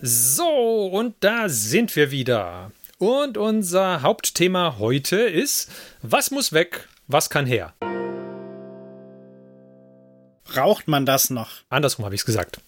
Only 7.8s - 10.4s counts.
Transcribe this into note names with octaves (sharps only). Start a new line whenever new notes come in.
C2 C3 F4 A#4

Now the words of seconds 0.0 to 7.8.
So, und da sind wir wieder. Und unser Hauptthema heute ist, was muss weg, was kann her?